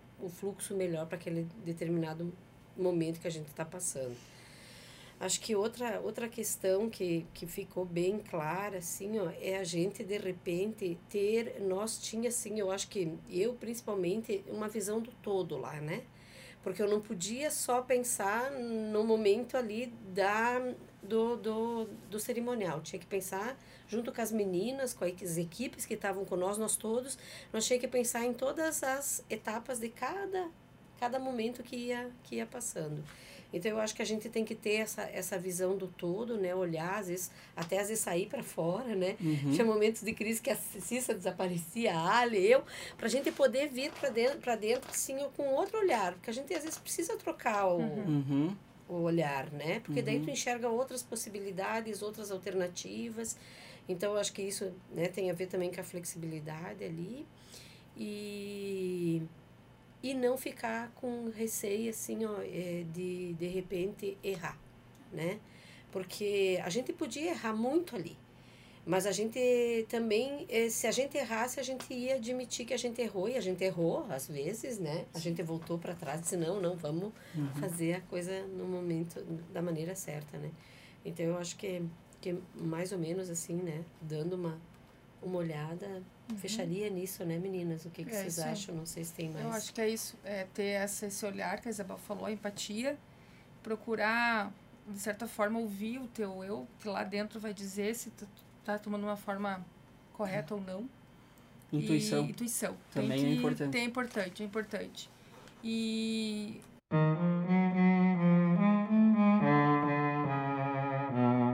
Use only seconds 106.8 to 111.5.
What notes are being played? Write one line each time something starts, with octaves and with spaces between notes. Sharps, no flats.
D#3
F3
F#3
F#3
F3
G#3
A3
G#3
D3
D3
C#3
B2